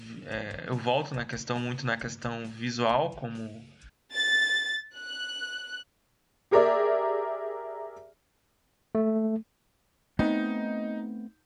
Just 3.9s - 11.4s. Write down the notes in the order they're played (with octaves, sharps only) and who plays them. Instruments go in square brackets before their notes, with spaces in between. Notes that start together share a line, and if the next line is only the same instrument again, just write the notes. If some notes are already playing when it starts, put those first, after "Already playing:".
[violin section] A6
F#6
[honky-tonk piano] G4 G#4 A#4 D5 E5
[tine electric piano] A3
[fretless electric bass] A3 B3 C4 [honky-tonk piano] D#4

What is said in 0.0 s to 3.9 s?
é, eu volto na questão muito na questão visual como